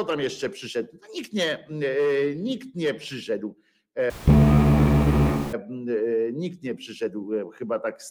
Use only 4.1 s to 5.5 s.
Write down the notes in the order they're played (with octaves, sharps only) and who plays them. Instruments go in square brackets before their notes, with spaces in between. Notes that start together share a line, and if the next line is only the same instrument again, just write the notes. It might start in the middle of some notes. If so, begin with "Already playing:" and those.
[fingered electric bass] C#2 D3 A3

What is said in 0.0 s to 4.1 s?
tam jeszcze przyszedł? No nikt nie, nikt nie przyszedł. E,